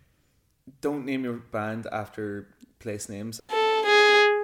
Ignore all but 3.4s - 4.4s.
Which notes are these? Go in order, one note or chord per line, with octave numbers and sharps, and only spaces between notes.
A4
G#4